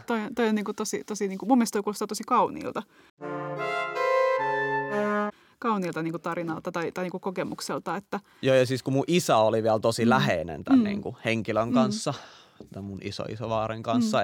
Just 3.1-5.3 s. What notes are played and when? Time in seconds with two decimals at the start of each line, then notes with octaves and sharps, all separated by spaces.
3.20 D3 F3
3.57 F4 G#4 C5 E5 F5
3.95 A4 B4 C5
4.38 C#3 A5
4.90 G#3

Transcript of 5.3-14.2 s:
kauniilta niin kuin tarinalta tai, tai niin kuin kokemukselta. Että... Joo, ja siis kun mun isä oli vielä tosi mm. läheinen tämän mm. niin kuin henkilön mm. kanssa, tämän mun iso iso vaaren kanssa, mm.